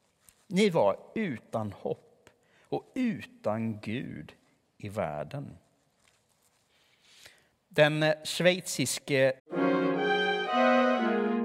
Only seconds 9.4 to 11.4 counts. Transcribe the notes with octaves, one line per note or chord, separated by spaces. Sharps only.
D#3 F3 F#3 C#4 F#4 C5
F#3 G#4 G5
B3 C5 D#5 E5 F#5
G#3 A#3 F4 G#4